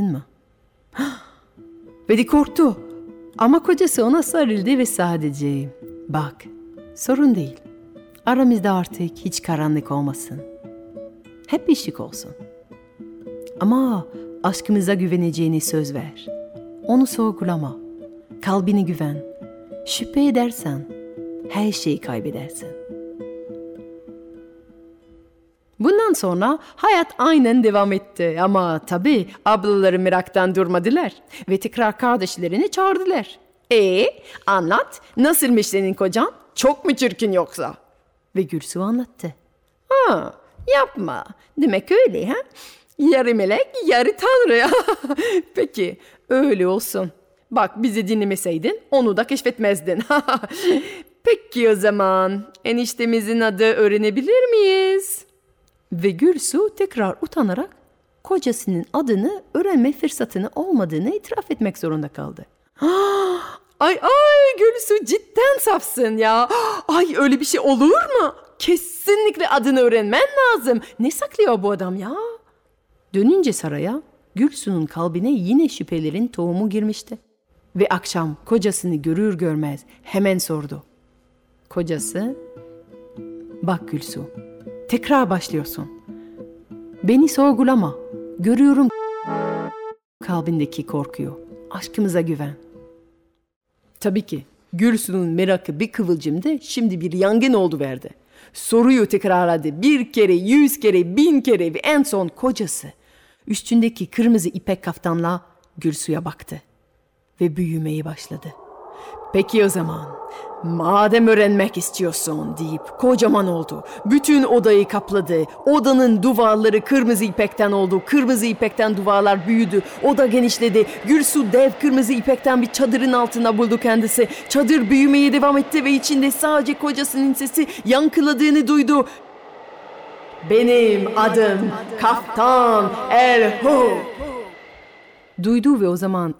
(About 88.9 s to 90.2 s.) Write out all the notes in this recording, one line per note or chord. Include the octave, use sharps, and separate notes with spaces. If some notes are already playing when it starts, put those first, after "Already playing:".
Already playing: A4
E3 G#3 C#4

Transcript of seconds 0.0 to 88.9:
mü? ve de korktu. Ama kocası ona sarıldı ve sadece bak sorun değil. Aramızda artık hiç karanlık olmasın. Hep ışık olsun. Ama aşkımıza güveneceğini söz ver. Onu sorgulama. Kalbini güven. Şüphe edersen her şeyi kaybedersin. Bundan sonra hayat aynen devam etti ama tabii ablaları meraktan durmadılar ve tekrar kardeşlerini çağırdılar. E anlat nasılmış senin kocan? Çok mu çirkin yoksa? Ve Gülsu anlattı. Ha yapma demek öyle ha? Yarı melek yarı tanrı. Peki öyle olsun. Bak bizi dinlemeseydin onu da keşfetmezdin. Peki o zaman eniştemizin adı öğrenebilir miyiz? Ve Gülsu tekrar utanarak kocasının adını öğrenme fırsatını olmadığını itiraf etmek zorunda kaldı. Ay ay Gülsu cidden safsın ya. Ay öyle bir şey olur mu? Kesinlikle adını öğrenmen lazım. Ne saklıyor bu adam ya? Dönünce saraya Gülsu'nun kalbine yine şüphelerin tohumu girmişti. Ve akşam kocasını görür görmez hemen sordu. Kocası, bak Gülsu, tekrar başlıyorsun. Beni sorgulama, görüyorum